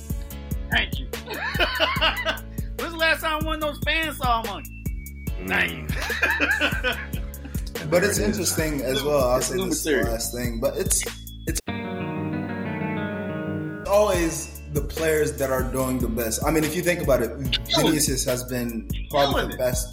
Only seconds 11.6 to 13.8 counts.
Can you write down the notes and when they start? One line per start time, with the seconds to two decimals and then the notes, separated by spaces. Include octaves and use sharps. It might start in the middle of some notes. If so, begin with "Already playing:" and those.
11.68 G2 A#3
11.85 F#3
12.00 D#3
12.16 G2
12.33 G2 B3
12.49 F#3 A#3
12.65 D#3 A3
12.81 G2 A3
12.97 G2 G#3
13.13 F#3
13.29 D#3
13.46 G2